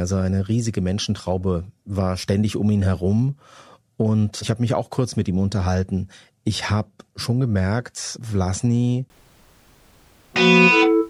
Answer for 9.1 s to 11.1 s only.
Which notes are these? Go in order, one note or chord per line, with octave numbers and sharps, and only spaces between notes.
F3 A#3 B3 F#4
E4 A4